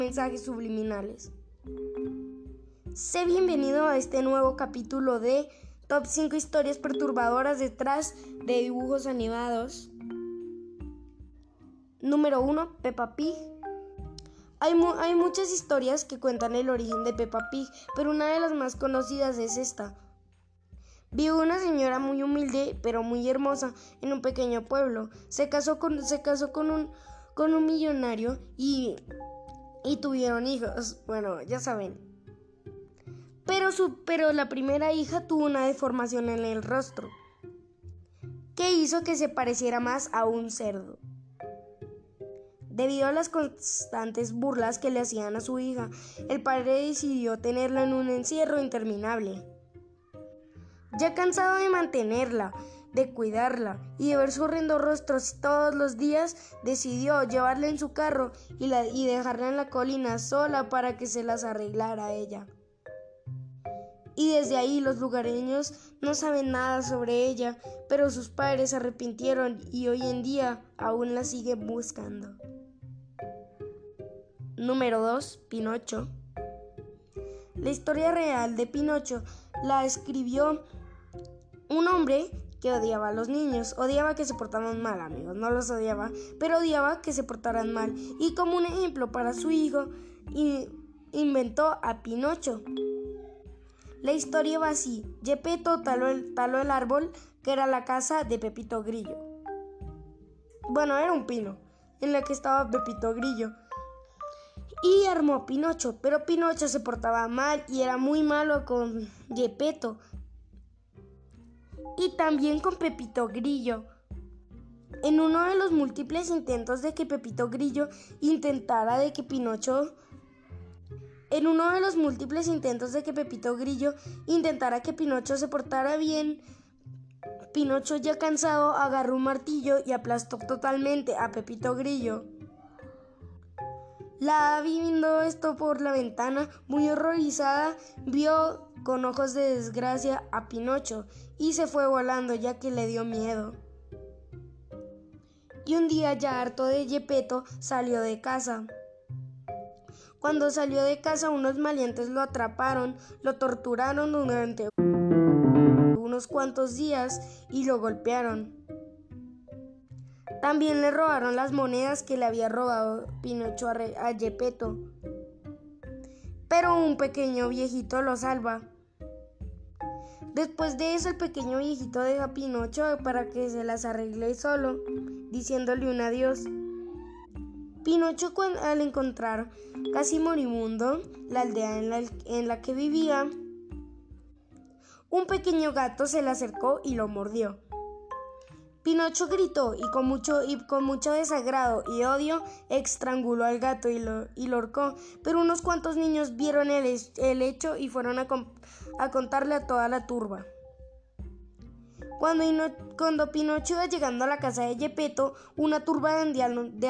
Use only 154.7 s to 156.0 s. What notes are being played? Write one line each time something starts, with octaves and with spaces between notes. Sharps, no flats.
F3
F3
E3
D3
C3
D3
C3
D3